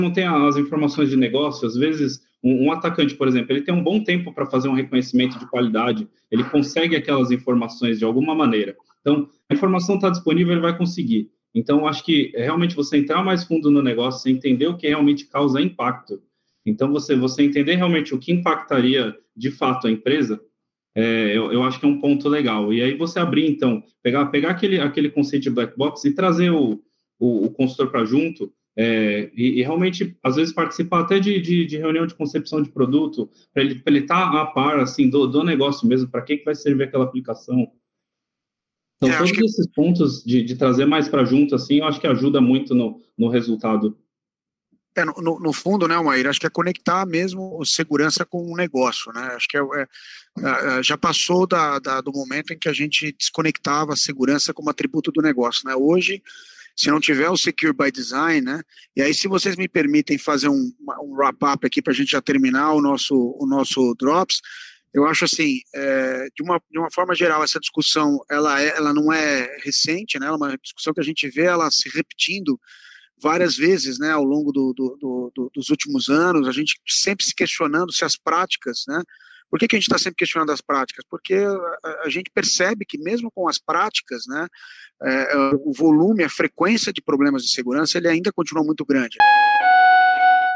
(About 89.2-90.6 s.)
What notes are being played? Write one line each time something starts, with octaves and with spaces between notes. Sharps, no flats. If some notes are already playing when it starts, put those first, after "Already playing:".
Already playing: G#5
F#5
F#5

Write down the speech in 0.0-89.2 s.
não tem as informações de negócio, às vezes um, um atacante, por exemplo, ele tem um bom tempo para fazer um reconhecimento de qualidade, ele consegue aquelas informações de alguma maneira. Então, a informação está disponível, ele vai conseguir. Então, acho que realmente você entrar mais fundo no negócio, você entender o que realmente causa impacto. Então, você, você entender realmente o que impactaria de fato a empresa, é, eu, eu, acho que é um ponto legal. E aí você abrir, então, pegar, pegar aquele, aquele conceito de black box e trazer o, o, o consultor para junto, é, e, e, realmente, às vezes, participar até de, de, de reunião de concepção de produto, para ele estar tá a par assim, do, do negócio mesmo, para que, que vai servir aquela aplicação. Então, é, todos que... esses pontos de, de trazer mais para junto, assim, eu acho que ajuda muito no, no resultado. É, no, no, fundo, né, Maíra, acho que é conectar mesmo segurança com o negócio, né, acho que é, é, é, já passou da, da, do momento em que a gente desconectava a segurança como atributo do negócio, né, hoje se não tiver o Secure by Design, né? E aí, se vocês me permitem fazer um, um wrap-up aqui para a gente já terminar o nosso, o nosso Drops, eu acho assim, é, de, uma, de uma forma geral, essa discussão, ela, é, ela não é recente, né? Ela é uma discussão que a gente vê ela se repetindo várias vezes, né, ao longo do, do, do, dos últimos anos, a gente sempre se questionando se as práticas, né, por que, que a gente está sempre questionando as práticas? Porque a, a, gente percebe que mesmo com as práticas, né, é, é, o volume, a frequência de problemas de segurança, ele ainda continua muito grande.